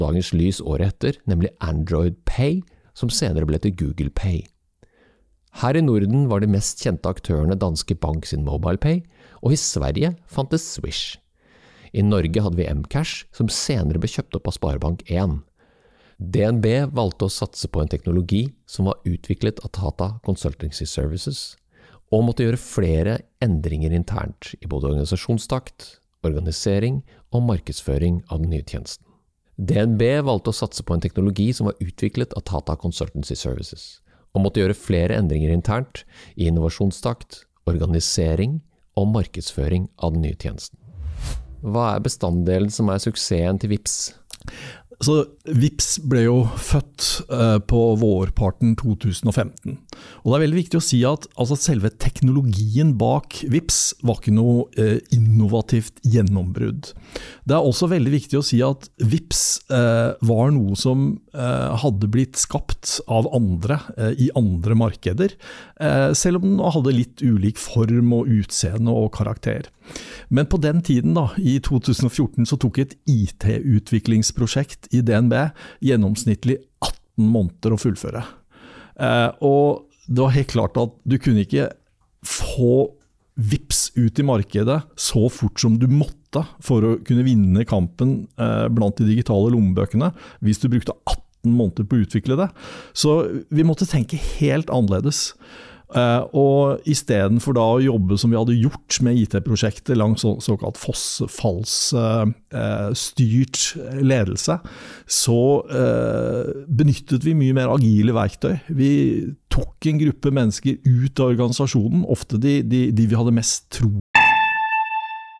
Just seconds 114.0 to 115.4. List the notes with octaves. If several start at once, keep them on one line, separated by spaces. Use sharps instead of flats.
A5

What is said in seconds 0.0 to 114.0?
dagens lys året etter, nemlig Android Pay, som senere ble til Google Pay. Her i Norden var de mest kjente aktørene Danske Bank sin MobilePay, og i Sverige fantes Swish. I Norge hadde vi Mcash, som senere ble kjøpt opp av Sparebank1. DNB valgte å satse på en teknologi som var utviklet av Tata Consultancy Services, og måtte gjøre flere endringer internt i både organisasjonstakt, organisering og markedsføring av den nye tjenesten. DNB valgte å satse på en teknologi som var utviklet av Tata Consultancy Services, og måtte gjøre flere endringer internt i innovasjonstakt, organisering og markedsføring av den nye tjenesten. Hva er bestanddelen som er suksessen til VIPS? Så VIPS ble jo født uh, på vårparten 2015. Og det er veldig viktig å si at altså, selve teknologien bak VIPS var ikke noe uh, innovativt gjennombrudd. Det er også veldig viktig å si at VIPS uh, var noe som hadde blitt skapt av andre i andre markeder, selv om den hadde litt ulik form og utseende og karakter. Men på den tiden, da, i 2014, så tok et IT-utviklingsprosjekt i DNB gjennomsnittlig 18 måneder å fullføre. Eh, og det var helt klart at du kunne ikke få VIPS ut i markedet så fort som du måtte for å kunne vinne kampen eh, blant de digitale lommebøkene, hvis du brukte 18 måneder på å utvikle det. Så vi måtte tenke helt annerledes. Uh, og istedenfor da å jobbe som vi hadde gjort med IT-prosjektet langs så, såkalt fossefallsstyrt uh, ledelse, så benyttet vi mye mer agile verktøy. Vi tok en gruppe mennesker ut av organisasjonen, ofte de, de, de vi hadde mest tro